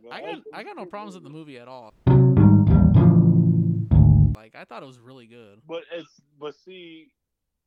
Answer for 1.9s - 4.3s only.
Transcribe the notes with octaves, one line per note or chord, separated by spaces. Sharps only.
C3 F#3
G#2 D#3 G3
A1 D#2 G3
A2 C#3 E3 F3
G#1 D2